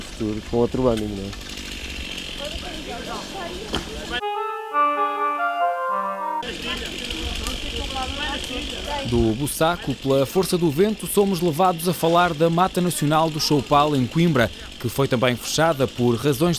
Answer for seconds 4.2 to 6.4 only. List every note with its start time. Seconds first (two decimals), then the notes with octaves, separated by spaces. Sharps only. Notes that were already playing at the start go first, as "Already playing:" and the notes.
4.22 G#4
4.36 A4
4.73 D4
4.97 G#4
5.18 D4
5.39 F5
5.61 C5
5.90 G3
6.02 G3
6.21 D#4